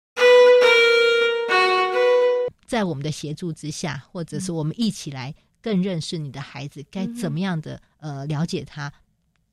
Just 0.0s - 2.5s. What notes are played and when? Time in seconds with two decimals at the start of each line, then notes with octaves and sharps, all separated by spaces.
0.17 B4
0.61 A#4
1.48 F#4
1.92 B4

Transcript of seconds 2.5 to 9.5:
在我们的协助之下，或者是我们一起来更认识你的孩子，该怎么样的呃了解他。